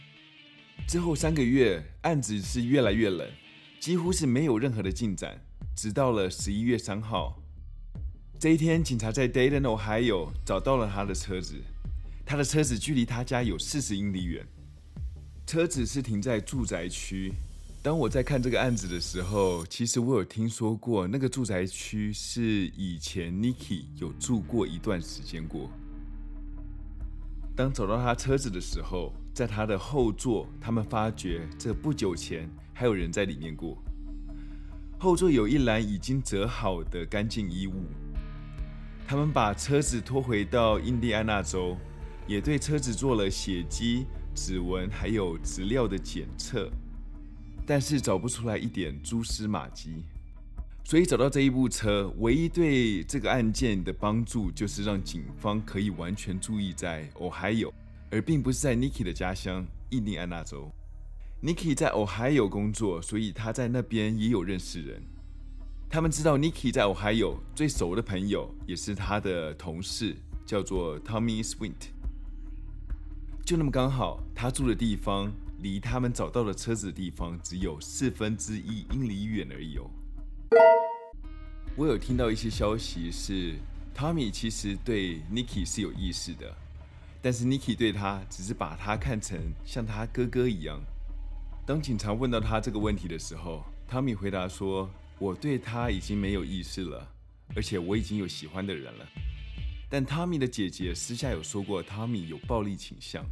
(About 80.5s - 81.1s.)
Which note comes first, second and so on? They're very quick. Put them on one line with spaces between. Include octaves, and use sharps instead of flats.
A#4 E5 A#5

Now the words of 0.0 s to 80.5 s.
之后三个月，案子是越来越冷，几乎是没有任何的进展，直到了十一月三号。这一天，警察在 Dayton Ohio 找到了他的车子。他的车子距离他家有四十英里远。车子是停在住宅区。当我在看这个案子的时候，其实我有听说过那个住宅区是以前 Nikki 有住过一段时间过。当找到他车子的时候，在他的后座，他们发觉这不久前还有人在里面过。后座有一篮已经折好的干净衣物。他们把车子拖回到印第安纳州，也对车子做了血迹、指纹还有资料的检测，但是找不出来一点蛛丝马迹。所以找到这一部车，唯一对这个案件的帮助就是让警方可以完全注意在 Ohio，而并不是在 Nikki 的家乡印第安纳州。Nikki 在 Ohio 工作，所以他在那边也有认识人。他们知道 Nikki 在 Ohio 最熟的朋友也是他的同事，叫做 Tommy Swint。就那么刚好，他住的地方离他们找到的车子的地方只有四分之一英里远而已哦。